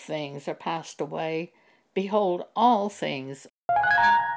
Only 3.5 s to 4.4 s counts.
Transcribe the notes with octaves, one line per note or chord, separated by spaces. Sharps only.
F5
G#5
F#6
G#6
A#5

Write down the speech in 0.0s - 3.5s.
things are passed away. Behold, all things